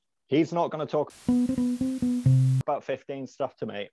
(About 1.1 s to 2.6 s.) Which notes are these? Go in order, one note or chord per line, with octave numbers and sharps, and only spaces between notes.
B3
C4
B3
C4
B3
C3